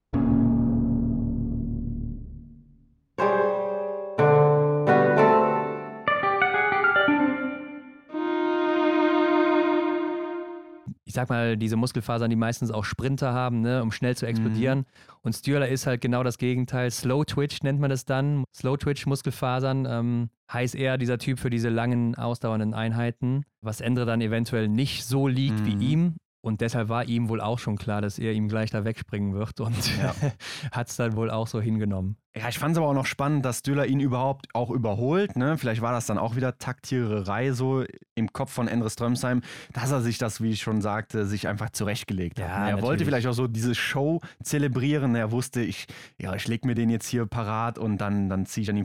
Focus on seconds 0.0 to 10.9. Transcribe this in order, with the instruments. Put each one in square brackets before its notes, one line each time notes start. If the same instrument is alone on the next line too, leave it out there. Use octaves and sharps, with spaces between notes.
[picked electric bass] D1 C#2 A#2 C#4
[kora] G3 G#4 C5 C#5
D3 C4
G3 B3 F#4 B4
A3 C4 A4
[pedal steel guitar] D5
G4
F#5
G#4
G4
F6
D5
D4
C4
[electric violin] D#4 F4